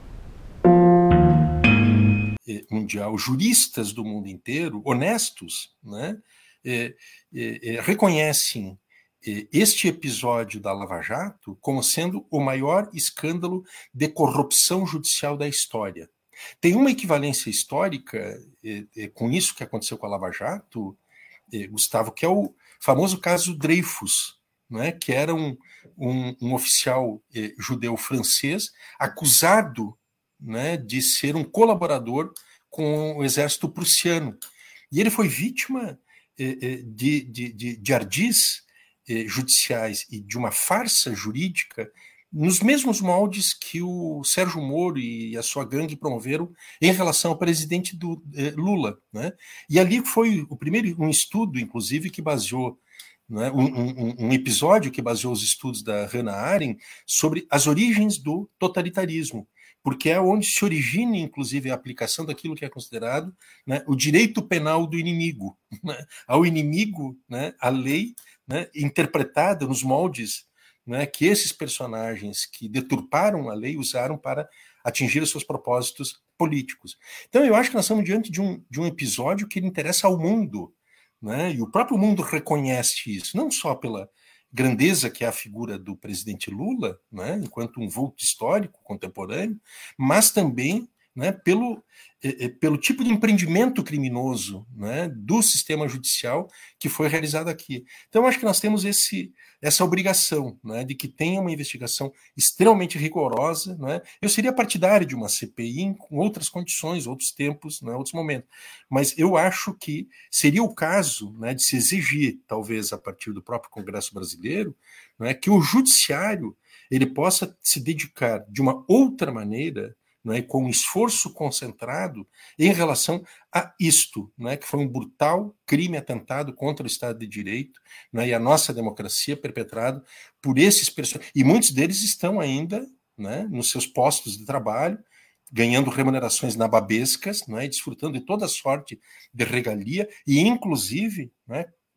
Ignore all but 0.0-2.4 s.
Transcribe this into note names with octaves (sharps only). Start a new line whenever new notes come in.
F3
D#2
G#2 A#3 D#7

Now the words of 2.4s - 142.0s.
é, mundial, juristas do mundo inteiro, honestos, né, é, reconhecem este episódio da Lava Jato como sendo o maior escândalo de corrupção judicial da história. Tem uma equivalência histórica com isso que aconteceu com a Lava Jato, Gustavo, que é o famoso caso Dreyfus, né, que era um, um, um oficial judeu francês acusado né, de ser um colaborador com o exército prussiano. E ele foi vítima de, de, de, de ardis judiciais e de uma farsa jurídica nos mesmos moldes que o Sérgio Moro e a sua gangue promoveram em relação ao presidente do, eh, Lula. Né? E ali foi o primeiro um estudo, inclusive, que baseou né, um, um, um, episódio que baseou os estudos da Hannah Arendt sobre as origens do totalitarismo, porque é onde se origina, inclusive, a aplicação daquilo que é considerado né, o direito penal do inimigo. Né? Ao inimigo, né, a lei né, interpretada nos moldes né, que esses personagens que deturparam a lei usaram para atingir os seus propósitos políticos. Então, eu acho que nós estamos diante de um, de um episódio que interessa ao mundo, né, e o próprio mundo reconhece isso, não só pela grandeza que é a figura do presidente Lula, né, enquanto um vulto histórico contemporâneo, mas também né, pelo, eh, eh, pelo tipo de empreendimento criminoso né, do sistema judicial que foi realizado aqui. Então, acho que nós temos esse, essa obrigação né, de que tenha uma investigação extremamente rigorosa. Né. Eu seria partidário de uma CPI com outras condições, outros tempos, né, outros momentos. Mas eu acho que seria o caso né, de se exigir, talvez a partir do próprio Congresso brasileiro, né, que o judiciário ele possa se dedicar de uma outra maneira né, com esforço concentrado em relação a isto, né, que foi um brutal crime atentado contra o Estado de Direito né, e a nossa democracia perpetrado por esses personagens. E muitos deles estão ainda né, nos seus postos de trabalho, ganhando remunerações nababescas né, desfrutando de toda sorte de regalia, e inclusive, né,